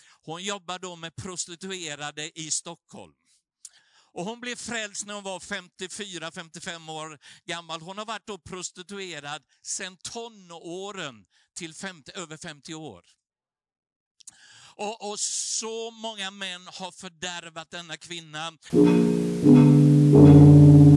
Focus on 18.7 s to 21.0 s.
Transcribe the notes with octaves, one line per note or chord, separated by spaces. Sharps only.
F3 A#3 D4 F4 G#4
D3 G#3 B3
F#2 D3 G#3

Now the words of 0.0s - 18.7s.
Hon jobbar då med prostituerade i Stockholm. Och hon blev frälst när hon var 54-55 år gammal. Hon har varit då prostituerad sedan tonåren till 50, över 50 år. Och, och, så många män har fördärvat denna kvinna